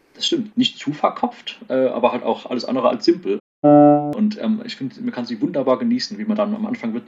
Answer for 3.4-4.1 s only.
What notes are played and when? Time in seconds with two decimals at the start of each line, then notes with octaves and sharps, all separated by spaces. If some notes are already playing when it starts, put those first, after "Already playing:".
3.64 D3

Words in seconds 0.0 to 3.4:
das stimmt, nicht zu verkopft, äh, aber halt auch alles andere als simpel.